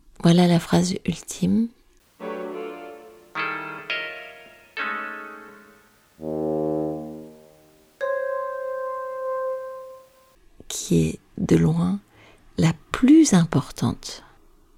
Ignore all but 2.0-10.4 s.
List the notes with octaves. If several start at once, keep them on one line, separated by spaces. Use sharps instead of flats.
F#3 A3 D4 G4 B4 C#5
F4 A4 D5
D#3 G3 E4 G#4 A4
F4 A#4 C#5 D#5 E5
G#3 A3 C#4 D#4 A4
D#2
C5 C#5